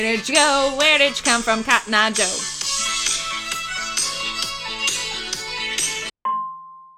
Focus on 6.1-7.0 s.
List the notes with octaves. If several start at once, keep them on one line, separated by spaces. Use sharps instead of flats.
C6